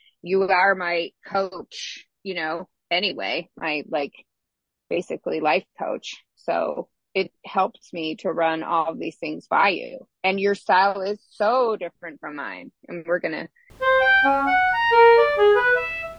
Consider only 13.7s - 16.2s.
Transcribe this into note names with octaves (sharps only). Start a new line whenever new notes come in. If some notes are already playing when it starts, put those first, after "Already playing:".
C5
G5
C#4
F#5
A#5
A#4
D5
G#4
B4
E5